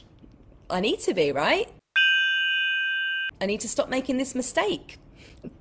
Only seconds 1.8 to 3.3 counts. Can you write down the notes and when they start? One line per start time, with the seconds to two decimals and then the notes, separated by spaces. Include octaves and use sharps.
1.96 G6 D#7 F7 F#7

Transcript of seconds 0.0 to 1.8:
I need to be right.